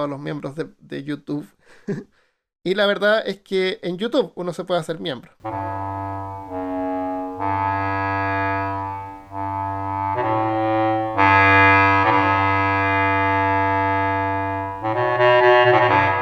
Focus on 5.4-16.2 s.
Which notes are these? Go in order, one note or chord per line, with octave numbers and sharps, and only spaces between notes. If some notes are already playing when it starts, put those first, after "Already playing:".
A2
G2
F#2
G2
G2
B2
A2
G2
A2
G2
A2
B2
B2
B2
B2
A2
B2
G2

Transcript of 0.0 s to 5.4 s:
a los miembros de, de YouTube. y la verdad es que en YouTube uno se puede hacer miembro.